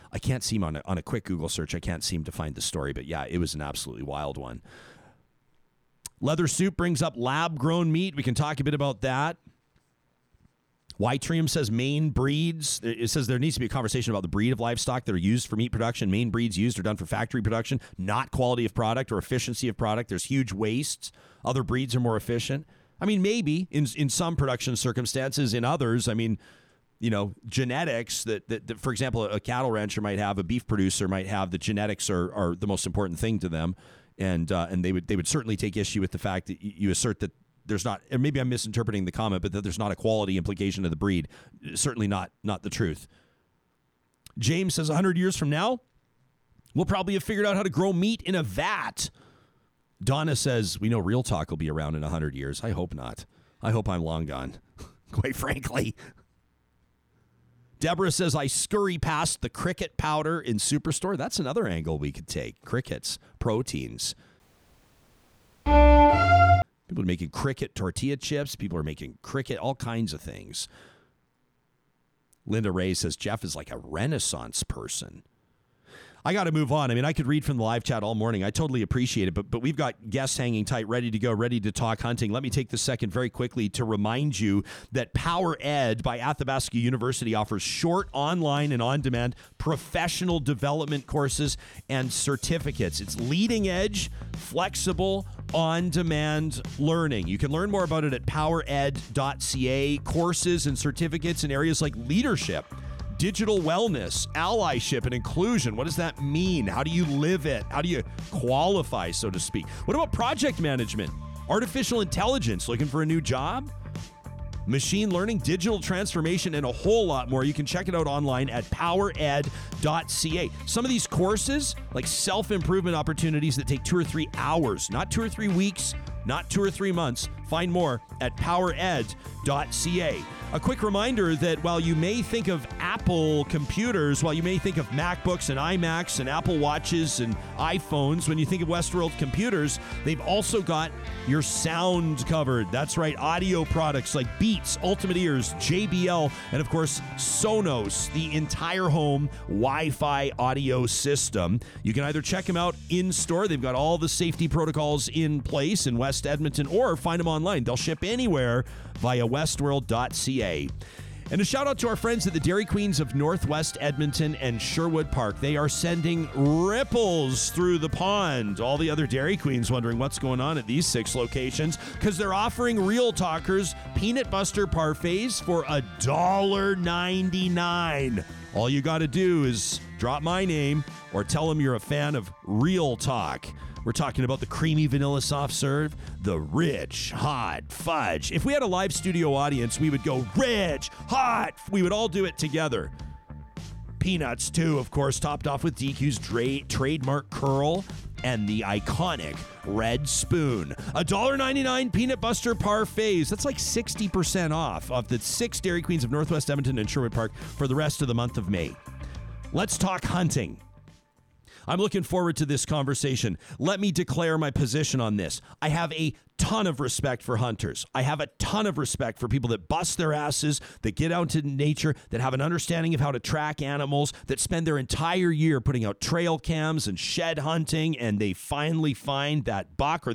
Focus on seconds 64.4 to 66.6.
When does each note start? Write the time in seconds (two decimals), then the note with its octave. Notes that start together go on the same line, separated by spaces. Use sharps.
65.66 B1 D4
66.13 F#2 F5